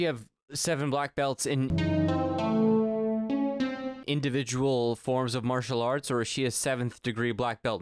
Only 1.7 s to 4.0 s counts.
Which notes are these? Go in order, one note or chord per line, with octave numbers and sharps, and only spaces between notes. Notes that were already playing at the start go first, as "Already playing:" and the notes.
Already playing: F#2 C#3 E3
D#4
C4
A3
C#4
C4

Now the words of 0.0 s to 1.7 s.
have seven black belts in